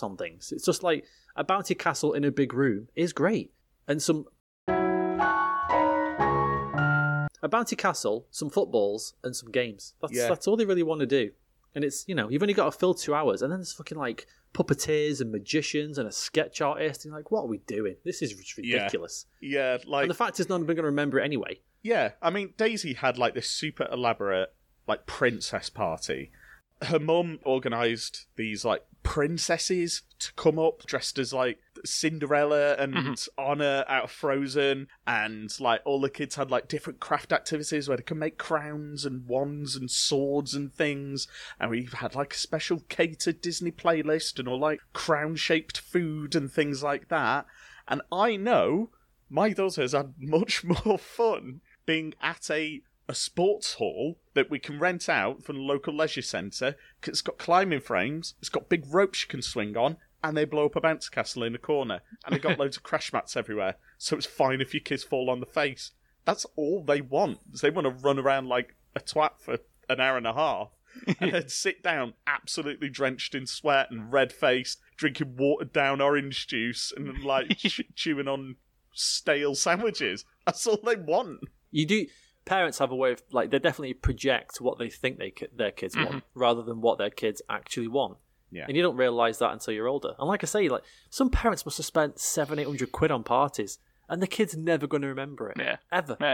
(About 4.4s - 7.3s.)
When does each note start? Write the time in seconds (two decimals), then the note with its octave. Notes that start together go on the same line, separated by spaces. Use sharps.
4.68 F#3 E4
5.18 F5 G#5 A5 C#6 F#6
5.69 D#4 C#5 F5 A#5 B5
6.18 C#2 G#3 G#5 C#6 A#6
6.74 D3 F6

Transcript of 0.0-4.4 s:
on things. It's just like a bounty castle in a big room is great, and some